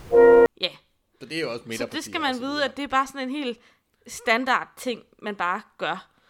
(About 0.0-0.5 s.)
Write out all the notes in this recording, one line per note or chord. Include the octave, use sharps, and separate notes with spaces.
G2 F3 C4 F4 A#4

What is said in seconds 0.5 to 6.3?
Ja, Så det er jo også så midterpartier. det skal man så vide, at det er bare sådan en helt standard ting, man bare gør.